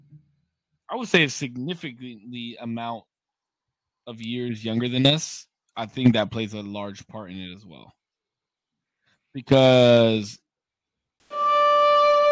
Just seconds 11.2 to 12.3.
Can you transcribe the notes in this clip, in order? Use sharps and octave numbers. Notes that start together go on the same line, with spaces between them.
D5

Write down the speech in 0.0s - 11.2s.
I would say a significantly amount of years younger than us, I think that plays a large part in it as well. because